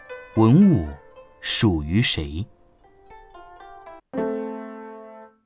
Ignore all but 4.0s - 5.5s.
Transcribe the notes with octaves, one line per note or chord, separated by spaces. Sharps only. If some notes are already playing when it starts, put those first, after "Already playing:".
A3 C4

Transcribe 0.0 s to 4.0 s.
文物属于谁？